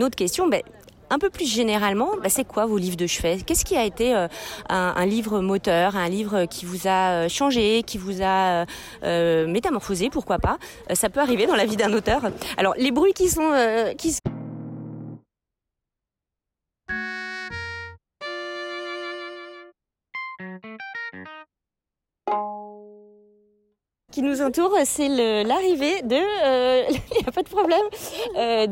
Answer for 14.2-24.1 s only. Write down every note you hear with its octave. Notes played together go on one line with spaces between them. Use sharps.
A#2 D#3 A3 C4
A3 F#4 G#6
F2 A#4
F4 D5
C6
F#3
A3
G5
A#4
F#2
D#4
G#3 G#4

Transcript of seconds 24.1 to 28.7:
qui nous entourent, c'est l'arrivée de, il n'y a pas de problème,